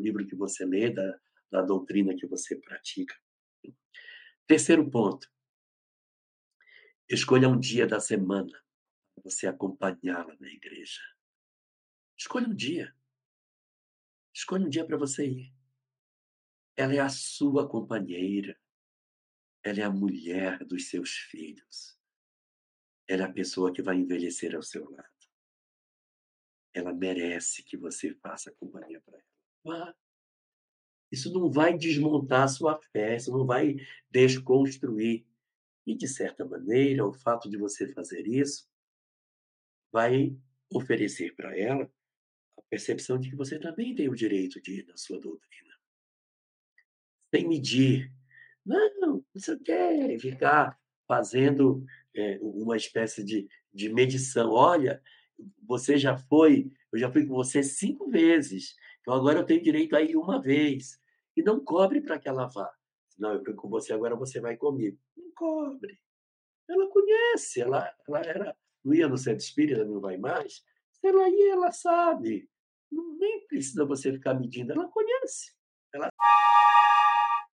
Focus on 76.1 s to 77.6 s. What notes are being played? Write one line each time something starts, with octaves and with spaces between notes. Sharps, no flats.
G#5 A#5 D6